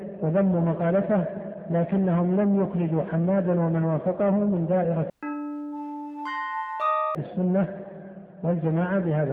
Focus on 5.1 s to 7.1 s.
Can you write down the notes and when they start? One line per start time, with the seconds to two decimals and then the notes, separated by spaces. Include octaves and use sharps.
5.23 D4
5.73 A5
6.25 C6 F#6 A#6
6.80 D#5 D6 D#6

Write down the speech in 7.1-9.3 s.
السنة والجماعة بهذا